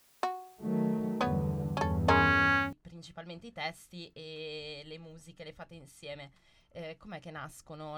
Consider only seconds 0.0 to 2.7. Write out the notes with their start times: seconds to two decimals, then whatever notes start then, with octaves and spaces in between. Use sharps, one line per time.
0.23 F#4
0.60 D#3 F#3 A3
1.21 E2 G2 D3 B3 B4 C#5
1.77 E2 G2 C#4 A4
2.08 G#3 C#4 G#4 A#4